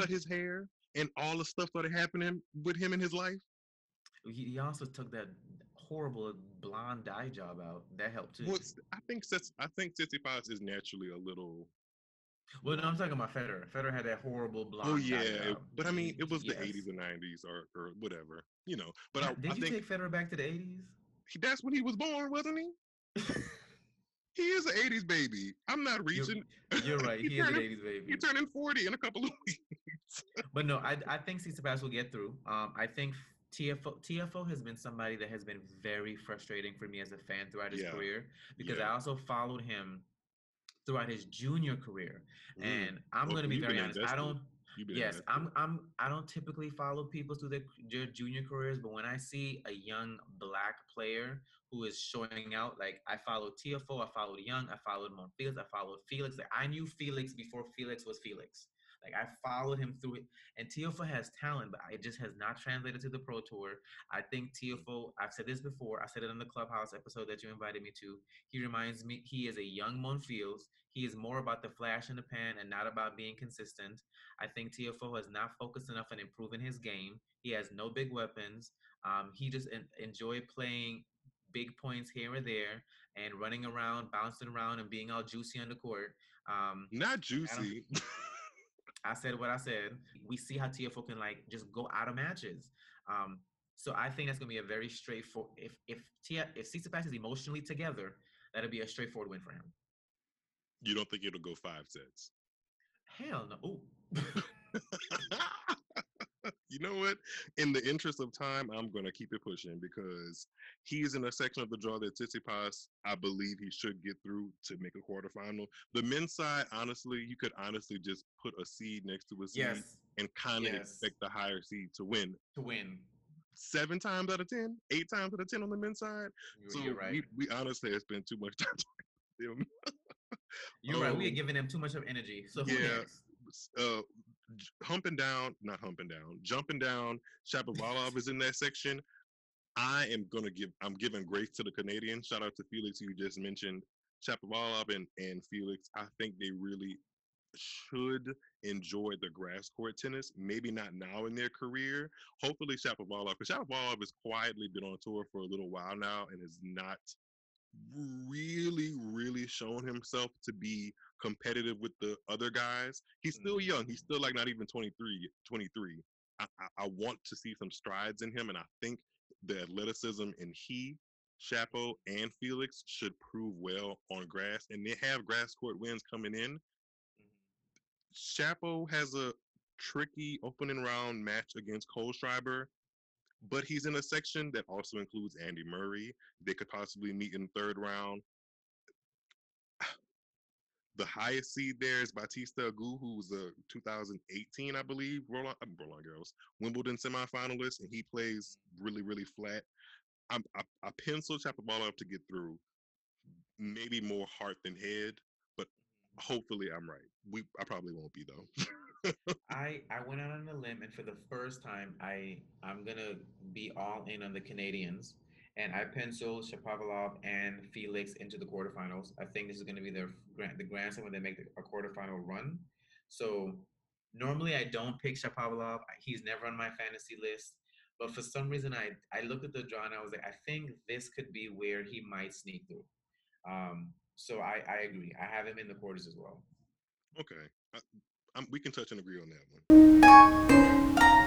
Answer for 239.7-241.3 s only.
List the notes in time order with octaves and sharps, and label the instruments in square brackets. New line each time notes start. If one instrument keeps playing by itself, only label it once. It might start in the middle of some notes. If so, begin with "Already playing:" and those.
Already playing: [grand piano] D#4
[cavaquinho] G#5
C#6
[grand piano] C#4 [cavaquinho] C5
[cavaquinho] F5 A#5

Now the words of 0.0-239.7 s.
cut his hair and all the stuff started happening with him in his life. He, he also took that horrible blonde dye job out. That helped too. Well, I think I think Tsitsipas is naturally a little. well, no, I'm talking about Federer. Federer had that horrible blonde. Oh yeah, but I mean, it was the yes. '80s and '90s or or whatever, you know. But I, Did I you think take Federer back to the 80s? he, that's when he was born, wasn't he? He is an '80s baby. I'm not reaching. You're, you're right. He He is an 80s baby. He's turning 40 in a couple of weeks. But no, I I think Tsitsipas will get through. Um, I think Tiafoe Tiafoe has been somebody that has been very frustrating for me as a fan throughout his Yeah. career because Yeah. I also followed him throughout his junior career, Mm. and I'm Oh, going to be very honest. I don't. Yes. I'm. I'm. I don't typically follow people through their, their junior careers, but when I see a young black player who is showing out, like I followed Tiafoe, I followed Young, I followed Monfils, I followed Felix. Like I knew Felix before Felix was Felix. Like I followed him through it, and Tiafoe has talent, but it just has not translated to the pro tour. I think Tiafoe. I've said this before. I said it in the clubhouse episode that you invited me to. He reminds me. He is a young Monfils. He is more about the flash in the pan and not about being consistent. I think Tiafoe has not focused enough on improving his game. He has no big weapons. Um, he just en- enjoy playing big points here and there and running around, bouncing around, and being all juicy on the court. Um, Not juicy. I said what I said. We see how Tiafoe can like just go out of matches. Um, so I think that's gonna be a very straightforward. If if Tia if Tsitsipas is emotionally together, that'll be a straightforward win for him. you don't think it'll go five sets? Hell no. You know what? In the interest of time, I'm gonna keep it pushing because he's in a section of the draw that Tsitsipas, I believe he should get through to make a quarterfinal. The men's side, honestly, you could honestly just put a seed next to a seed Yes, and kind of Yes. expect the higher seed to win. to win. Seven times out of ten, eight times out of ten on the men's side. You're, So you're right. we, we honestly have spent too much time talking to them. you're right. We are um, giving him too much of energy. So yeah. uh, humping down, not humping down, jumping down. Shapovalov is in that section. I am gonna give. I'm giving grace to the Canadians. Shout out to Felix, who you just mentioned. Shapovalov and and Felix. I think they really should enjoy the grass court tennis. Maybe not now in their career. Hopefully, Shapovalov, because Shapovalov has quietly been on tour for a little while now and has not really, really shown himself to be competitive with the other guys. He's still mm-hmm. young. He's still like not even 23. 23. I, I, I want to see some strides in him, and I think the athleticism in he, Shapo, and Felix should prove well on grass. And they have grass court wins coming in. Mm-hmm. Shapo has a tricky opening round match against Kohlschreiber, but he's in a section that also includes Andy Murray. They could possibly meet in the third round. The highest seed there is Bautista Agut, who was a 2018, I believe, Roland, uh, Roland Garros, Wimbledon semifinalist, and he plays really, really flat. I'm, I, I pencil Shapovalov to get through. Maybe more heart than head, hopefully I'm right. We I probably won't be though. I I went out on a limb, and for the first time, I I'm gonna be all in on the Canadians, and I penciled Shapovalov and Felix into the quarterfinals. I think this is gonna be their grand the grand slam when they make a quarterfinal run. So normally I don't pick Shapovalov. He's never on my fantasy list, but for some reason I I looked at the draw and I was like, I think this could be where he might sneak through. Um, so I I agree. I have him in the quarters as well. Okay, I, I'm, we can touch and agree on that one.